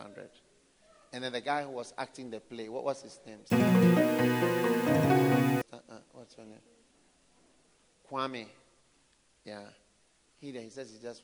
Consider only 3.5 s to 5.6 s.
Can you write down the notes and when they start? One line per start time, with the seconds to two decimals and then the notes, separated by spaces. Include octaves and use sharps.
3.51 B2 A#3
3.60 G#3
3.67 F#3
3.75 A#3
3.82 F3
3.97 D#4
4.19 B2
4.42 F3
4.64 A#3
4.87 C#3 D#4
4.94 D#3
5.03 C#3
5.10 F#4
5.31 B2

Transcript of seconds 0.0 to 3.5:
hundred. And then the guy who was acting the play, what was his name?